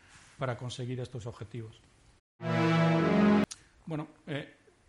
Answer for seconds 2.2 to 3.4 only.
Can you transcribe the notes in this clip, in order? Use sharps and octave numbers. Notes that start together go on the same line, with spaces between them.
A#2 E3 E4
F#2 G#3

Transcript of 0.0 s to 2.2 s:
para conseguir estos objetivos.